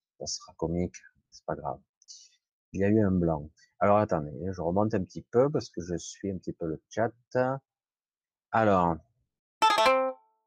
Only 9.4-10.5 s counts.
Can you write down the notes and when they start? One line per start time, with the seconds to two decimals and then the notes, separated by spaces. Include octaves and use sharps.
9.62 A4
9.70 G#4
9.78 A3
9.86 C4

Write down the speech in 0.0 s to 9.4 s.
Ça sera comique, c'est pas grave. Il y a eu un blanc. Alors attendez, je remonte un petit peu parce que je suis un petit peu le chat. Alors,